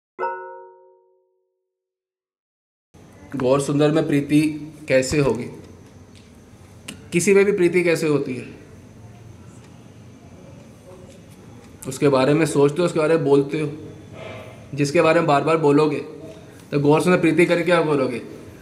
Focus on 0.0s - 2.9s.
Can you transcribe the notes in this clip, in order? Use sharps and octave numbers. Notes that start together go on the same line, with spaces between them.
F#4 A#4 C5 A#5